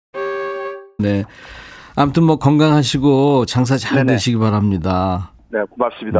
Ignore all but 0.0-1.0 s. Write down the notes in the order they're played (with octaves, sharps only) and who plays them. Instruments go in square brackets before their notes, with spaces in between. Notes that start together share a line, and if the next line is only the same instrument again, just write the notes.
[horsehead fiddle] G4 C#5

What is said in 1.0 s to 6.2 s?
네, 네. 아무튼 뭐 건강하시고 장사 잘 네네. 되시기 바랍니다. 네, 고맙습니다.